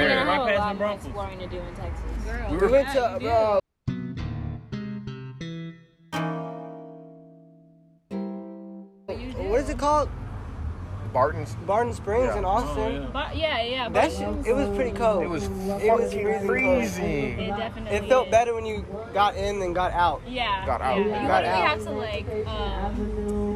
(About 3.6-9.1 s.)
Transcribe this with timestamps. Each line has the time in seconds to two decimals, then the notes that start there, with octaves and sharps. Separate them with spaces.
3.87 C3 F#3 B3
4.17 D1 D#2 A2 D3
4.72 C3 G#3
5.07 C3
5.41 E3
6.13 E3 A#3 C#4 D#4
8.11 G3 E4 A#4 C5